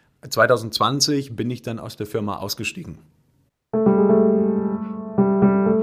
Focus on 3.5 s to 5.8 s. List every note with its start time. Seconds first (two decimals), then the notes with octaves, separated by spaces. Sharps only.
3.73 A3
3.86 G3
3.97 G#3
4.09 A3
5.18 G3
5.42 G3
5.66 A3